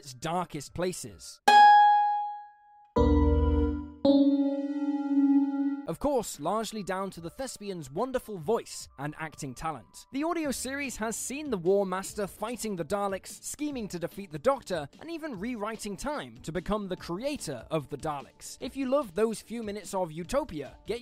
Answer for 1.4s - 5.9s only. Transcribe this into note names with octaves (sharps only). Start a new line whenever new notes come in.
G#5
A#1 D#2 B3 D4 A#4 B5
C#4 D4